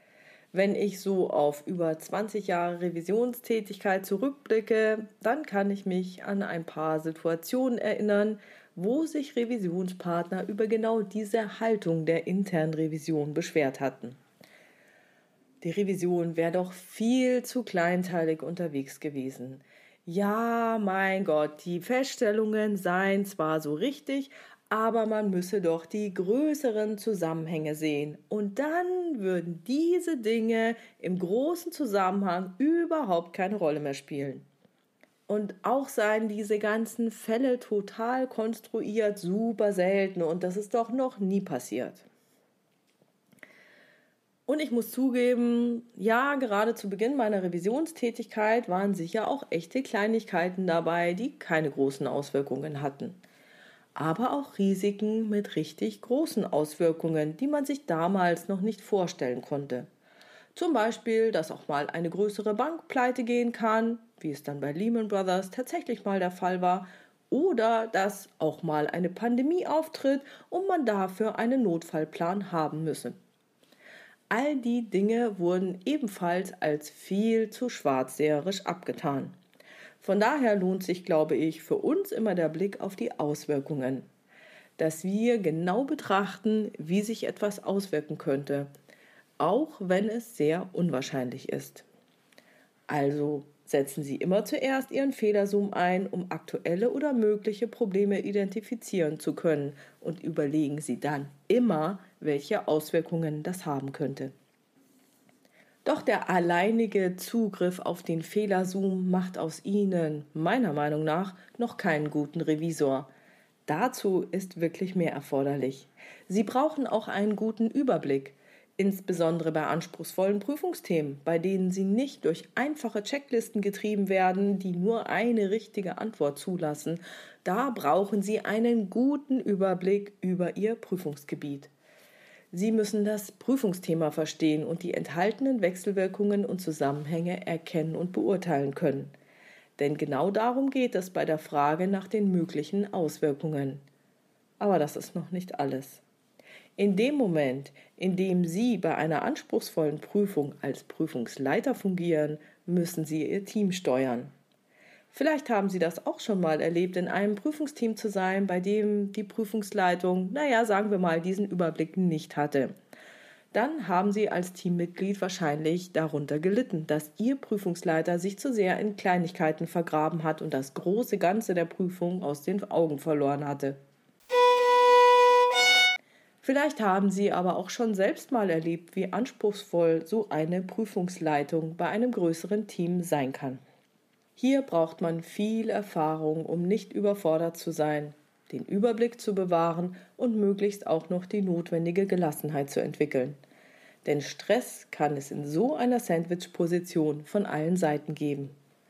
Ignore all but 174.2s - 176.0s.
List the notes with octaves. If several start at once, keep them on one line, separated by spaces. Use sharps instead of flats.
B4
B4
F#5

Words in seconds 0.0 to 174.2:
Wenn ich so auf über 20 Jahre Revisionstätigkeit zurückblicke, dann kann ich mich an ein paar Situationen erinnern, wo sich Revisionspartner über genau diese Haltung der internen Revision beschwert hatten. Die Revision wäre doch viel zu kleinteilig unterwegs gewesen. Ja, mein Gott, die Feststellungen seien zwar so richtig, aber man müsse doch die größeren Zusammenhänge sehen. Und dann würden diese Dinge im großen Zusammenhang überhaupt keine Rolle mehr spielen. Und auch seien diese ganzen Fälle total konstruiert, super selten und das ist doch noch nie passiert. Und ich muss zugeben, ja, gerade zu Beginn meiner Revisionstätigkeit waren sicher auch echte Kleinigkeiten dabei, die keine großen Auswirkungen hatten. Aber auch Risiken mit richtig großen Auswirkungen, die man sich damals noch nicht vorstellen konnte. Zum Beispiel, dass auch mal eine größere Bank pleite gehen kann, wie es dann bei Lehman Brothers tatsächlich mal der Fall war, oder dass auch mal eine Pandemie auftritt und man dafür einen Notfallplan haben müsse. All die Dinge wurden ebenfalls als viel zu schwarzseherisch abgetan. Von daher lohnt sich, glaube ich, für uns immer der Blick auf die Auswirkungen. Dass wir genau betrachten, wie sich etwas auswirken könnte, auch wenn es sehr unwahrscheinlich ist. Also setzen Sie immer zuerst Ihren Fehlerzoom ein, um aktuelle oder mögliche Probleme identifizieren zu können und überlegen Sie dann immer, welche Auswirkungen das haben könnte. Doch der alleinige Zugriff auf den Fehlerzoom macht aus Ihnen, meiner Meinung nach, noch keinen guten Revisor. Dazu ist wirklich mehr erforderlich. Sie brauchen auch einen guten Überblick, insbesondere bei anspruchsvollen Prüfungsthemen, bei denen Sie nicht durch einfache Checklisten getrieben werden, die nur eine richtige Antwort zulassen. Da brauchen Sie einen guten Überblick über Ihr Prüfungsgebiet. Sie müssen das Prüfungsthema verstehen und die enthaltenen Wechselwirkungen und Zusammenhänge erkennen und beurteilen können. Denn genau darum geht es bei der Frage nach den möglichen Auswirkungen. Aber das ist noch nicht alles. In dem Moment, in dem Sie bei einer anspruchsvollen Prüfung als Prüfungsleiter fungieren, müssen Sie Ihr Team steuern. Vielleicht haben Sie das auch schon mal erlebt, in einem Prüfungsteam zu sein, bei dem die Prüfungsleitung, naja, sagen wir mal, diesen Überblick nicht hatte. Dann haben Sie als Teammitglied wahrscheinlich darunter gelitten, dass Ihr Prüfungsleiter sich zu sehr in Kleinigkeiten vergraben hat und das große Ganze der Prüfung aus den Augen verloren hatte.